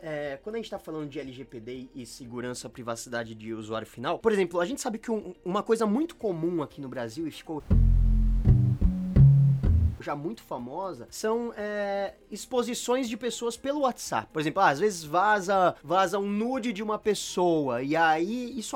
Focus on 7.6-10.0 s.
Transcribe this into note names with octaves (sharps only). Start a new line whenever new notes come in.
F1 A3
G2 B2
F#3 C#4
C#3 F3
D1 E2